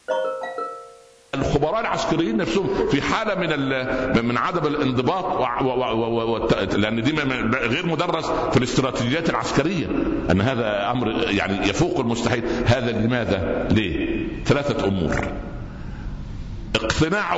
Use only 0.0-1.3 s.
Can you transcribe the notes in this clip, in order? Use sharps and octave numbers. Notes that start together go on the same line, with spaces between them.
C5 D#5 A#5 C#6
A#4
F5 A5
A#4